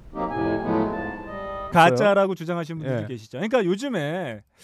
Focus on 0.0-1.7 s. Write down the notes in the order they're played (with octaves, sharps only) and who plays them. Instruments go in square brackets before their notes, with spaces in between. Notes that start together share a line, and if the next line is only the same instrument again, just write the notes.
[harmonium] F#3 A#3 C4 D#4 G4
F2 A2 C3 G#5
A2 F3 F#3 G#3 A3 B3
G#2 A5
G3 D#5